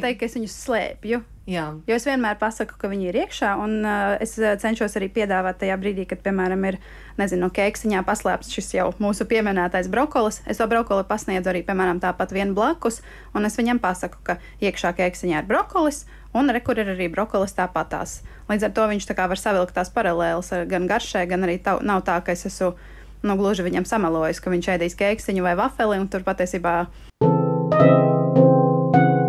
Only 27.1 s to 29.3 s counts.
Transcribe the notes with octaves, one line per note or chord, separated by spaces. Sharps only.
C#3 E3 C4 A4
D#5
C#3 E3 C4 E5
C#3 E3 C4
C#3 E3 C4 F#5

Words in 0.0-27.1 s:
teikt, ka es viņus slēpju. Jā. Jo es vienmēr pasaku, ka viņi ir iekšā, un uh, es cenšos arī piedāvāt tajā brīdī, kad, piemēram, ir nezinu, no kēksiņā paslēpts šis jau mūsu pieminētais brokolis. Es to brokoli pasniedzu arī, piemēram, tāpat vien blakus, un es viņam pasaku, ka iekšā kēksiņā ir brokolis, un rekur ir arī brokolis tāpatās. Līdz ar to viņš tā kā var savilkt tās paralēlas gan garšai, gan arī tā, nav tā, ka es esmu nu, gluži viņam samelojis, ka viņš ēdīs kēksiņu vai vafeli, un tur patiesībā